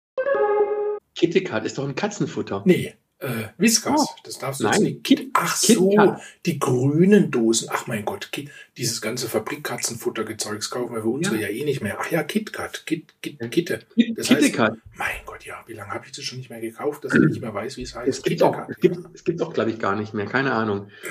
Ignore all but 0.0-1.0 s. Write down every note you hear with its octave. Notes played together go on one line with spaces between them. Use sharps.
C5
C#5
G#4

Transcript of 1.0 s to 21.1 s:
KitKat ist doch ein Katzenfutter. Nee. Äh, Whiskas, oh. das darfst du Nein, nicht. Kit, ach so, die grünen Dosen. Ach mein Gott, Kit, dieses ganze Fabrikkatzenfuttergezeugs kaufen wir für unsere ja. ja eh nicht mehr. Ach ja, KitKat, Kit, Kit, Kitte. Das heißt, mein Gott, ja, wie lange habe ich das schon nicht mehr gekauft, dass ich nicht mehr weiß, wie es heißt? Es gibt auch, es gibt, es gibt auch, glaube ich, gar nicht mehr, keine Ahnung.